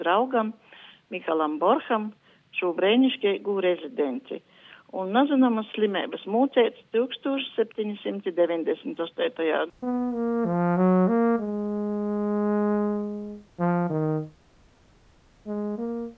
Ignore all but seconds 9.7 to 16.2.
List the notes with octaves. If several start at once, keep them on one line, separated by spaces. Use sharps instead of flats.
B3
A#3
F3
F#3
A#3
G#3
F3
D#3
G#3
A#3